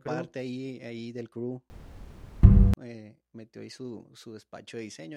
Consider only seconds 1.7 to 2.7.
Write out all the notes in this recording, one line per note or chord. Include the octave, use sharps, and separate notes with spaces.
G2